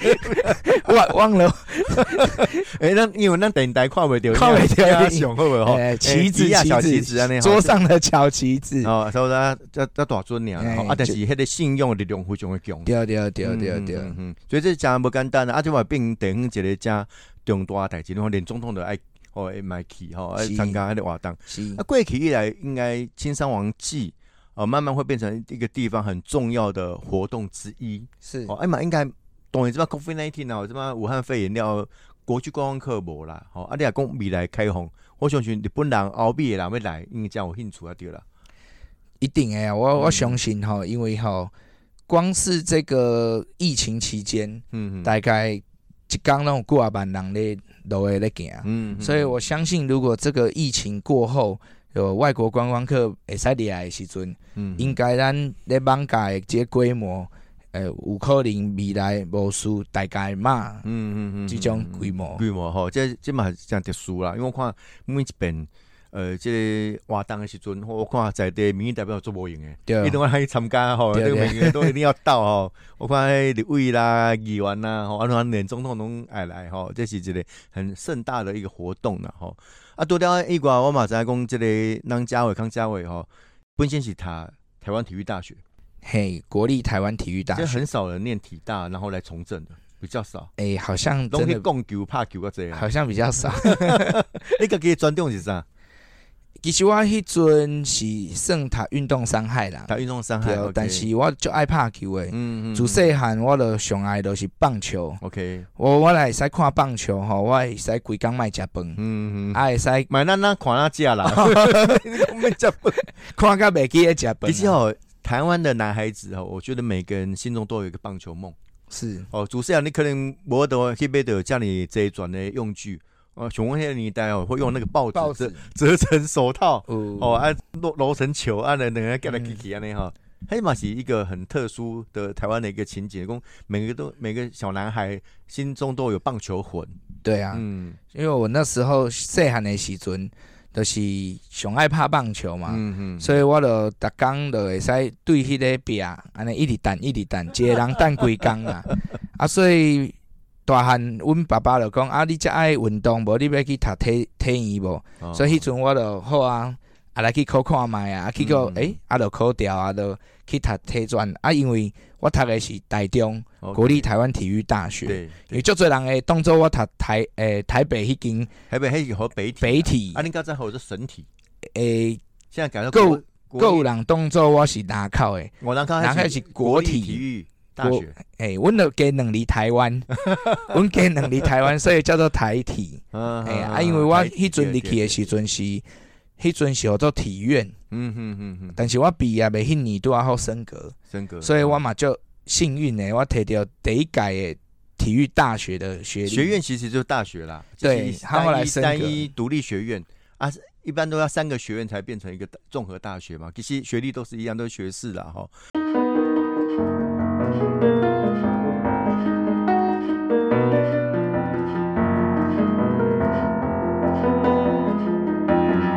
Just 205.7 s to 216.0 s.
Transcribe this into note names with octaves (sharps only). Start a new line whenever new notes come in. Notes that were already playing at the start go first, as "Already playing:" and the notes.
D#4
B3
D#3
D#4
D#3
F#1
F#1
F#1
B2
G#4
A#3
F4
G#3
G#1
D3
G#1
G#3
D#4
G#3
F#4
D#4
D#4
A#3
B2
D4
D4
F3
F2
F3
F3
F#1
F3
D#4
G#3
B2
A#4
F1
F1
F1
F3
F2
B3
B3
F2
G#3
F3
D#4
F2
F#2